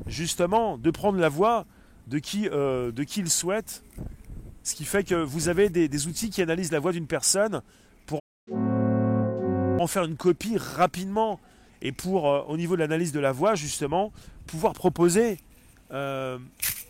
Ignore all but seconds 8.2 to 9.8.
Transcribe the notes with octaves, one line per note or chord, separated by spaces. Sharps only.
A2 F#3 A3 C4 F#4
G2 F#3 C4 F#4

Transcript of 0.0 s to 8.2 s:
justement, de prendre la voix de qui, euh, de qui il souhaite. Ce qui fait que vous avez des, outils qui analysent la voix d'une personne pour